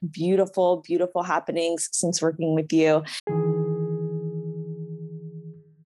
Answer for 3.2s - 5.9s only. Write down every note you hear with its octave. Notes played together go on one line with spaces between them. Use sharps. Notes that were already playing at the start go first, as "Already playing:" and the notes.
D#3 E3 G#4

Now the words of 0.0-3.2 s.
beautiful, beautiful happenings since working with you.